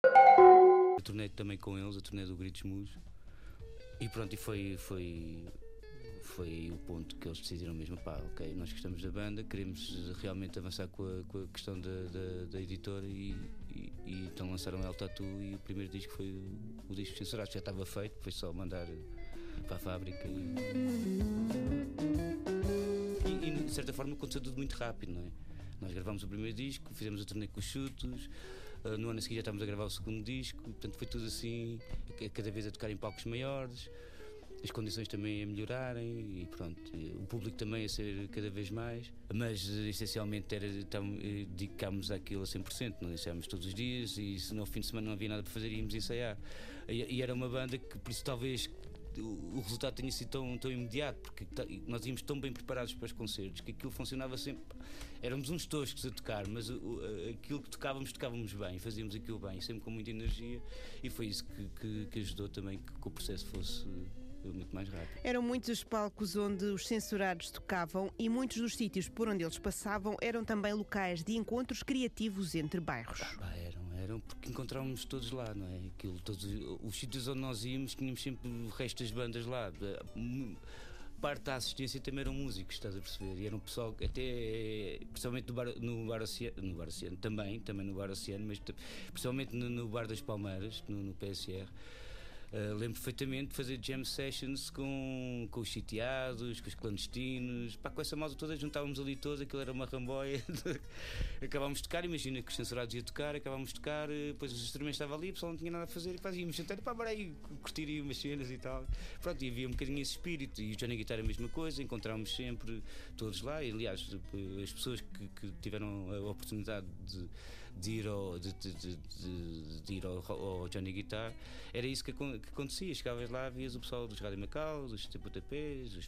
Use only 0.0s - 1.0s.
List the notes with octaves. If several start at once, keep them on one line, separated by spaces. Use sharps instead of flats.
C5
G5
F#5
F#4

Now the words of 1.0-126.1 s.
a turnê também com eles, a turnê do Gritos Mus. E pronto, e foi, foi, foi o ponto que eles decidiram mesmo, pá, ok, nós gostamos da banda, queremos realmente avançar com a, com a questão da, da, da editora e, e, e, então lançaram El Tatu e o primeiro disco foi o, o disco censurado, já estava feito, foi só mandar para a fábrica e de certa forma aconteceu tudo muito rápido, não é? Nós gravámos o primeiro disco, fizemos o turnê com os chutos, uh, no ano a seguir já estávamos a gravar o segundo disco, portanto foi tudo assim, cada vez a tocar em palcos maiores, as condições também a melhorarem e pronto, o público também a ser cada vez mais, mas essencialmente era, eh, dedicámos àquilo a 100%, não ensaiámos todos os dias e se no fim de semana não havia nada para fazer íamos ensaiar. E, e era uma banda que, por isso talvez o resultado tenha sido tão, tão imediato, porque nós íamos tão bem preparados para os concertos que aquilo funcionava sempre. Éramos uns toscos a tocar, mas o, aquilo que tocávamos, tocávamos bem, fazíamos aquilo bem, sempre com muita energia, e foi isso que, que, que ajudou também que, que o processo fosse muito mais rápido. Eram muitos os palcos onde os censurados tocavam e muitos dos sítios por onde eles passavam eram também locais de encontros criativos entre bairros. Ah, eram, eram, porque encontrávamos todos lá, não é? Aquilo, todos os sítios onde nós íamos tínhamos sempre o resto das bandas lá parte da assistência também eram músicos, estás a perceber? E era um pessoal até, principalmente no bar, no bar, Oceano, no bar Oceano, também, também no bar Oceano, mas principalmente no, no bar das Palmeiras, no, no PSR. Uh, lembro perfeitamente de fazer jam sessions com, com os sitiados, com os clandestinos, pá, com essa malta toda, juntávamos ali todos, aquilo era uma ramboia. acabámos de tocar, imagina que os censurados iam tocar, acabámos de tocar, eh, depois os instrumentos estavam ali, o pessoal não tinha nada a fazer, e quase íamos sentar, pá, bora aí curtir umas cenas e tal. Pronto, e havia um bocadinho esse espírito, e o Johnny Guitar a mesma coisa, encontrámos sempre todos lá, e aliás, as pessoas que, que tiveram a oportunidade de, de ir, ao, de, de, de ir ao, ao Johnny Guitar, era isso que que acontecia. Chegavas lá, vias o pessoal dos Rádio Macau, dos TPTPs, dos